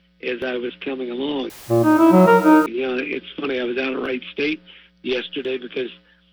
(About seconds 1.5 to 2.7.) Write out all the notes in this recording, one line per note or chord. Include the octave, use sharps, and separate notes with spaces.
A#2
D#4
E4
F#3
A#4
D#4